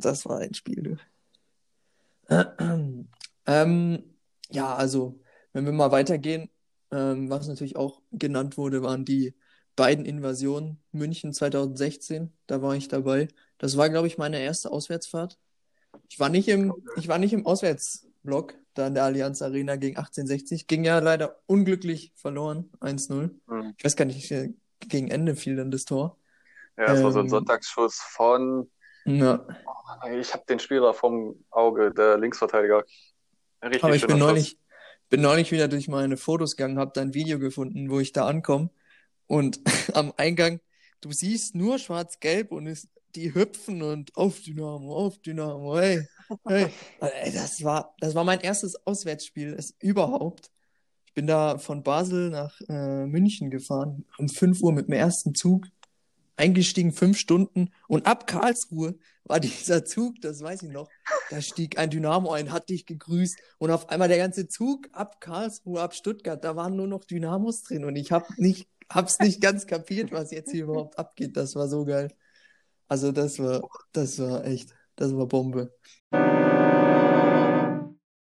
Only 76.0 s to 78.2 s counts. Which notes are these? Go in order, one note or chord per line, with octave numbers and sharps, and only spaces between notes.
C3 D#3 F3 F#3 B3 D4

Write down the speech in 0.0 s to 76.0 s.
Das war ein Spiel. ähm, ja, also, wenn wir mal weitergehen, ähm, was natürlich auch genannt wurde, waren die beiden Invasionen. München 2016, da war ich dabei. Das war, glaube ich, meine erste Auswärtsfahrt. Ich war nicht im, ich war nicht im Auswärtsblock, da in der Allianz Arena gegen 1860. Ging ja leider unglücklich verloren, 1-0. Mhm. Ich weiß gar nicht, äh, gegen Ende fiel dann das Tor. Ja, das ähm, war so ein ähm, Sonntagsschuss von. Ja. Oh, ich habe den Spieler vom Auge, der Linksverteidiger. Richtig Aber ich bin neulich, bin neulich wieder durch meine Fotos gegangen, habe da ein Video gefunden, wo ich da ankomme und am Eingang, du siehst nur schwarz-gelb und es, die hüpfen und auf Dynamo, auf Dynamo, hey. Das war, das war mein erstes Auswärtsspiel es, überhaupt. Ich bin da von Basel nach äh, München gefahren, um 5 Uhr mit dem ersten Zug eingestiegen, fünf Stunden und ab Karlsruhe war dieser Zug, das weiß ich noch, da stieg ein Dynamo ein, hat dich gegrüßt und auf einmal der ganze Zug ab Karlsruhe, ab Stuttgart, da waren nur noch Dynamos drin und ich hab nicht, hab's nicht ganz kapiert, was jetzt hier überhaupt abgeht. Das war so geil. Also das war, das war echt, das war Bombe.